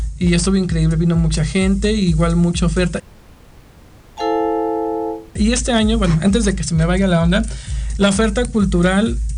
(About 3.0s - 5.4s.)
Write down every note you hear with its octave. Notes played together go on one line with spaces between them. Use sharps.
E4 A4 C5 F5 G#5 A5